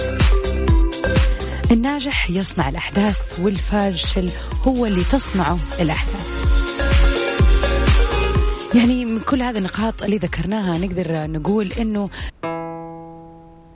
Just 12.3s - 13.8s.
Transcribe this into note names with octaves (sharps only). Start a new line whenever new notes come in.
E3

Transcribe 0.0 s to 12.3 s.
الناجح يصنع الأحداث والفاشل هو اللي تصنعه الأحداث. يعني من كل هذه النقاط اللي ذكرناها نقدر نقول إنه